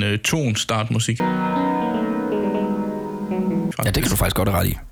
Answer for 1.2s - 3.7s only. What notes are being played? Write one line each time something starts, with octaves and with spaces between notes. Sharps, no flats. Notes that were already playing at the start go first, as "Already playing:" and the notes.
Already playing: D#3 F#3 B3 D#4
C#4
A#3
A3
G#3
G3
G#3
F#3
E3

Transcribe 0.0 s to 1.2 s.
øh, 2 startmusik.